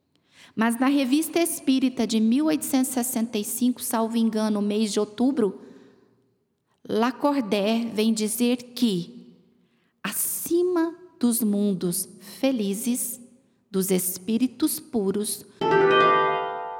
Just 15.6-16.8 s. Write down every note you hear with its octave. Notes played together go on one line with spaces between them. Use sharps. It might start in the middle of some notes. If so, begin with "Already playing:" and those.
A4
G4
B4
D#5
F5